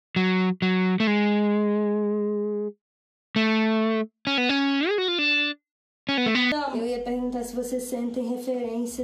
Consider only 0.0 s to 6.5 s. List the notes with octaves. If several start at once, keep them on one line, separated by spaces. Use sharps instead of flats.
F#3
F#3
A3
G#3
A3
C#4
B3
C#4
G#4
F#4
F4
D4
C#4
B3
A3
B3